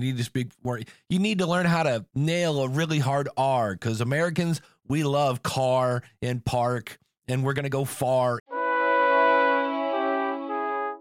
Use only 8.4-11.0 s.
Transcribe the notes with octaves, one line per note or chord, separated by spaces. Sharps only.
C#4 E4 B4
G4
G#4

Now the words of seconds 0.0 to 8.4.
need to speak more. You need to learn how to nail a really hard R because Americans, we love car and park and we're going to go far